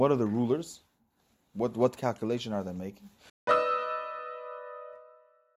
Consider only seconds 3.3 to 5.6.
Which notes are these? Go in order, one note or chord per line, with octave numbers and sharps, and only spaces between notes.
B4 D5 D#5 D#6 E6